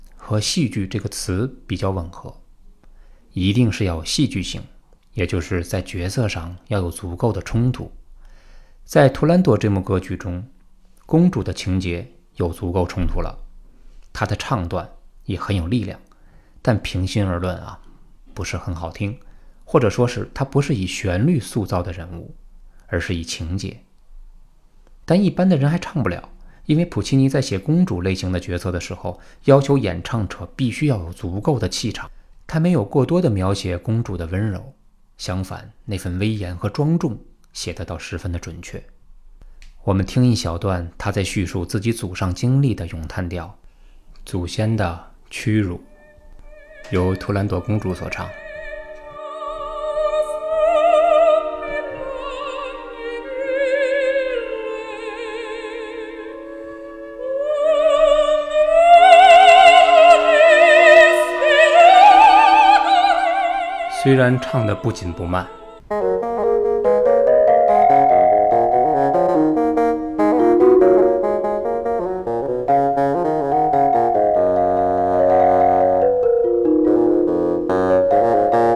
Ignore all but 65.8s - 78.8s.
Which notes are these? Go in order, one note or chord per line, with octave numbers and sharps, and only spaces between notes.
G#3
F#3 A#4
A#3
G#3
A#3 G#4
A#3
G#3 B4
A#3 C#5
B3 D#5
A#3 F5
G#3 F5
F#5
F5
C#3 F#5
F5
F#2 D#5
G#2
A#2 F5
B2 F#5
D#3
C#3
F3 C#5
F3
D#3 D#4
A#3
A#3
G#3 D#4
B3
A#3 F4
B3 F#4
A#3 C#5
G#3
A#3
G#3
G#3
A#3
A#3
F3
F#3
A#2
C#3
B2
C#3 F5
C#3
F3
D#3
C#3
D#3 F#5
C#3 F5
A#2 F5
G#2 D#5
F#2 D#5
F5
F5
F5
D#5
C#5
F#5
F5
F5
C#5
B4
A#4
F4
D#4
G#2 F4
A#2
G#2
F2
F#2
C#5
G#2 F5
A#2
F5
G#2
A#2 F5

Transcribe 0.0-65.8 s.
和“戏剧”这个词比较吻合，一定是要戏剧性，也就是在角色上要有足够的冲突。在《图兰朵》这幕歌剧中，公主的情节有足够冲突了，她的唱段也很有力量，但平心而论啊，不是很好听，或者说是她不是以旋律塑造的人物，而是以情节。但一般的人还唱不了，因为普契尼在写公主类型的角色的时候，要求演唱者必须要有足够的气场。他没有过多的描写公主的温柔，相反，那份威严和庄重写得倒十分的准确。我们听一小段他在叙述自己祖上经历的咏叹调，《祖先的屈辱》，由图兰朵公主所唱。虽然唱的不紧不慢，